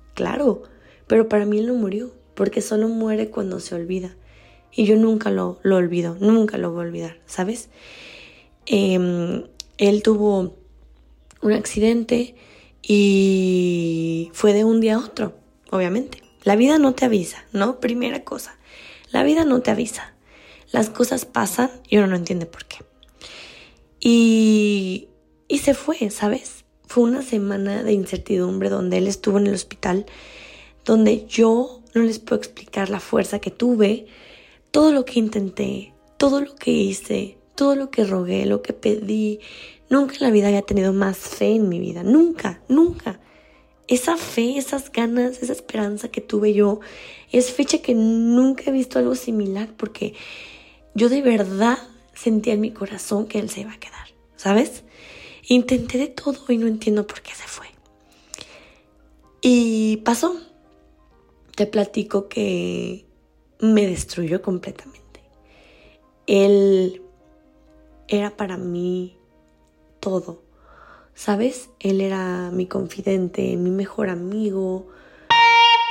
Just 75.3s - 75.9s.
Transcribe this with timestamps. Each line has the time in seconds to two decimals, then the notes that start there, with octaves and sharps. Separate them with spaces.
75.31 A#4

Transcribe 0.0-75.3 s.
claro, pero para mí él no murió, porque solo muere cuando se olvida, y yo nunca lo, lo olvido, nunca lo voy a olvidar, ¿sabes? Em, él tuvo un accidente y fue de un día a otro, obviamente. La vida no te avisa, ¿no? Primera cosa, la vida no te avisa. Las cosas pasan y uno no entiende por qué. Y, se fue, ¿sabes? Fue una semana de incertidumbre donde él estuvo en el hospital, donde yo no les puedo explicar la fuerza que tuve, todo lo que intenté, todo lo que hice, todo lo que rogué, lo que pedí. Nunca en la vida había tenido más fe en mi vida, nunca, nunca. Esa fe, esas ganas, esa esperanza que tuve yo, es fecha que nunca he visto algo similar porque yo de verdad sentía en mi corazón que él se iba a quedar, ¿sabes? Intenté de todo y no entiendo por qué se fue. Y pasó. Te platico que me destruyó completamente. Él era para mí todo. ¿Sabes? Él era mi confidente, mi mejor amigo,